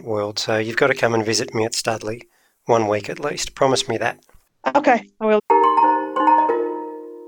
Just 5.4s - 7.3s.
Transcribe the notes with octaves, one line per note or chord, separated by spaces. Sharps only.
D#4 G4 A#4 A#5
C6
A#5
D#4 C5
D#4 C5 C6
A#5
D#5
F4 A#4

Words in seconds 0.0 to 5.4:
world, so you've got to come and visit me at Studley one week at least. Promise me that. Okay, I will